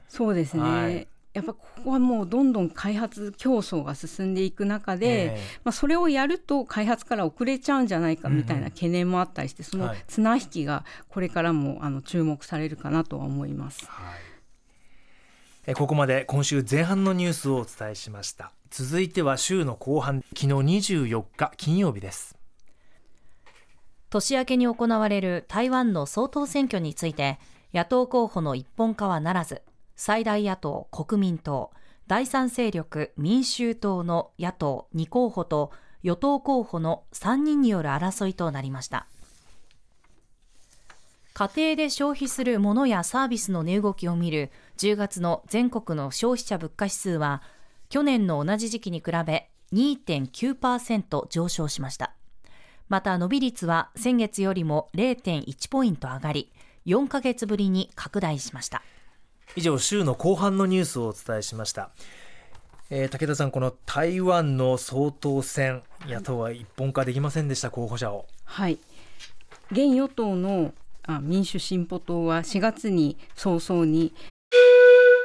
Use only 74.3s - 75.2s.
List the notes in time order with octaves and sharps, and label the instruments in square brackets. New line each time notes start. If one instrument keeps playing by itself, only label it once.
[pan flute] B4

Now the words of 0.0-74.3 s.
そうですね、はいやっぱここはもうどんどん開発競争が進んでいく中で、ええ。まあ、それをやると開発から遅れちゃうんじゃないかみたいな懸念もあったりして、そのはい。綱引きがこれからもあの注目されるかなとは思います。はい。えここまで今週前半のニュースをお伝えしました。続いては週の後半昨日24日金曜日です。年明けに行われる台湾の総統選挙について、野党候補の一本化はならず、最大野党国民党、第三勢力民衆党の野党2候補と 与党候補の3人による争いとなりました。家庭で消費する物やサービスの値動きを見る10月の全国の消費者物価指数は、去年の同じ時期に比べ2.9%上昇しました。また伸び率は先月よりも0.1ポイント上がり、4ヶ月ぶりに拡大しました。以上週の後半のニュースをお伝えしました、えー武田さんこの台湾の総統選野党は一本化できませんでした候補者を。はい。現与党の あ民主進歩党は4月に早々に